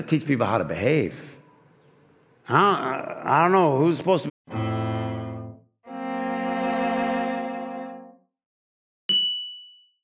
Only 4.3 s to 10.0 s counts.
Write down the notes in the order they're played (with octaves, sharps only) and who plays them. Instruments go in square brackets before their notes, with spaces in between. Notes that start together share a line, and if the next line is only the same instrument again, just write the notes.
[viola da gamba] F2 A2
[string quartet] F#3 A#3 C4
[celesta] F#7